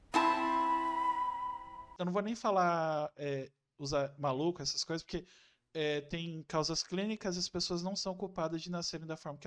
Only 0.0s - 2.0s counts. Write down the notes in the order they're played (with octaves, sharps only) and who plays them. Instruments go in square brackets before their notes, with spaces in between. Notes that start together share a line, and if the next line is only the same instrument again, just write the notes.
[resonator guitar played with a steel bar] C4 E4 A5 [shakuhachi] B5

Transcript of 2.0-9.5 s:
Eu não vou nem falar é, usar maluco, essas coisas, porque é, tem causas clínicas e as pessoas não são culpadas de nascerem da forma que